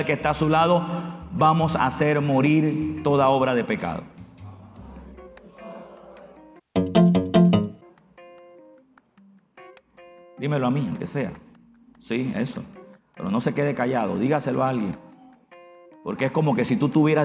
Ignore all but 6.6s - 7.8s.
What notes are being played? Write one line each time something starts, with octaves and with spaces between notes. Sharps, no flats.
F#2
F3 A3 F4
F#2
F3 A3 F4
G#2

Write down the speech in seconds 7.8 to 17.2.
Dímelo a mí, aunque sea. Sí, eso. Pero no se quede callado, dígaselo a alguien. Porque es como que si tú estuvieras